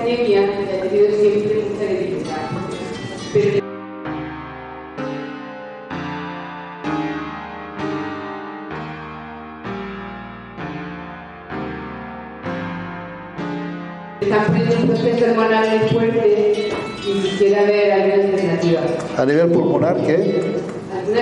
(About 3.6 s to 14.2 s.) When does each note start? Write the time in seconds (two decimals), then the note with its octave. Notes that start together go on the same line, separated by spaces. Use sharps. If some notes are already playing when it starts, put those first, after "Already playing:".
Already playing: G#2 G3 C4 D#4 G4
4.05 D2 C3 D#3
4.98 D3 G#3 C4
5.90 F2 D3 F3
6.84 D#2 D#3 G#3 D4 G#4
7.77 G2 D3 G#3 D#4 G4
8.70 D#2 D#3 A#3
9.64 A#1 A#2 G3
10.58 D#2 D3 F3
11.50 D2 C3 D#3 G3 A#3
12.43 G#1 G2 F3 C4
13.36 D3 F3 G#3 D4